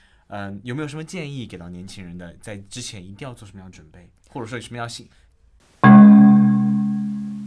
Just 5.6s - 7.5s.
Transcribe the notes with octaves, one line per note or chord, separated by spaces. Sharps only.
C3 G#3 C#4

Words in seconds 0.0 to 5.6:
嗯，有没有什么建议给到年轻人的，在之前一定要做什么样的准备，或者说有什么样心